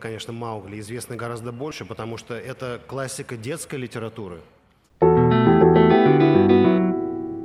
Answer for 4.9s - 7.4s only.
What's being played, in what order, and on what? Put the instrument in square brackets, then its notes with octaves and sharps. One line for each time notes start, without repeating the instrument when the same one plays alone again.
[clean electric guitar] E2 [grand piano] F#4 A4
[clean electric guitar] B2
A3
[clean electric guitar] E2 [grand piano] E4 G4
[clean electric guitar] E2 [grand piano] F#4 A4
[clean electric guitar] A3 [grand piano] F#4 A4
[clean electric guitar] B3 [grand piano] E4 G4
[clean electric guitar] D3 [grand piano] F#4
[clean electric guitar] B3 [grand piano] E4
[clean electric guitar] G2 [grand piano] F#4
[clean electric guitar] B3 [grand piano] F#4
[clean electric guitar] F#3 [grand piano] E4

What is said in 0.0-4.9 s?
конечно, Маугли, известны гораздо больше, потому что это классика детской литературы–